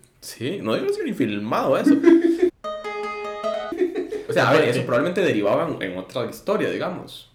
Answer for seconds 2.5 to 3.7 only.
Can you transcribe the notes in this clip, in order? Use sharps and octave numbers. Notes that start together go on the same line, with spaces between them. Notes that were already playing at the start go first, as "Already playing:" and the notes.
D#5
G#4
G#4
D#5
D#5 E5
F#5